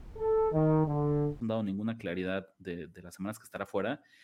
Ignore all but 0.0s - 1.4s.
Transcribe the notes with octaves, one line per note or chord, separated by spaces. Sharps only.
A4
D#3
D3